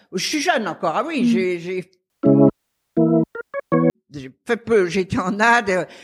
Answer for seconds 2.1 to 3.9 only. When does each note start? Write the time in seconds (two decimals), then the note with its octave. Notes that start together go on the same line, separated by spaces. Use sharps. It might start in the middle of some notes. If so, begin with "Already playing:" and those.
2.23 C#3 G#3 C#4 E4
2.97 E3 A#3 E4
3.35 A#4
3.54 C#5
3.72 E3 B3 C#5